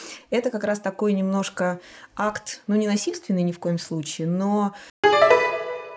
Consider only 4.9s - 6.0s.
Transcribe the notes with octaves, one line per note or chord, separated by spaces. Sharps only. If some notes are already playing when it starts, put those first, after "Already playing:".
G#4
D5
E5
B4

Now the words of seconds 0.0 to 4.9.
это как раз такой немножко акт, ну, не насильственный ни в коем случае, но